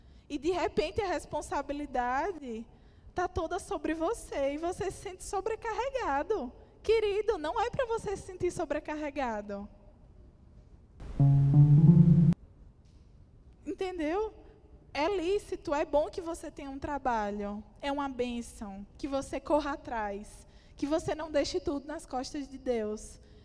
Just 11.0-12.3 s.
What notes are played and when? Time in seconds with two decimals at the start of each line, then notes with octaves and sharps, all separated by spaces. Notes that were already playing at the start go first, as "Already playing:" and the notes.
11.20 C#3
11.54 D3
11.78 E3
11.88 F3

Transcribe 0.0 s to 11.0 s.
E de repente a responsabilidade está toda sobre você e você se sente sobrecarregado. Querido, não é para você se sentir sobrecarregado.